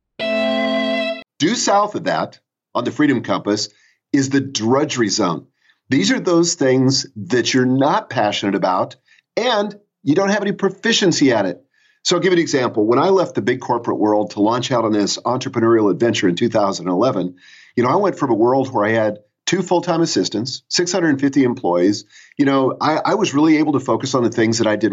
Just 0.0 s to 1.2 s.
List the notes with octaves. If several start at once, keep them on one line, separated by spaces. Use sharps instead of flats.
A3 C4 E5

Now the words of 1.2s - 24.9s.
due south of that on the freedom compass is the drudgery zone. These are those things that you're not passionate about and you don't have any proficiency at it. So I'll give you an example. When I left the big corporate world to launch out on this entrepreneurial adventure in 2011, you know, I went from a world where I had two full-time assistants, 650 employees. You know, I, I was really able to focus on the things that I did